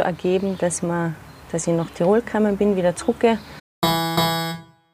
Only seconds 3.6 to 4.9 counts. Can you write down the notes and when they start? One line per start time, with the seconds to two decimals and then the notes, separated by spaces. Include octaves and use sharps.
3.83 E3
4.18 E3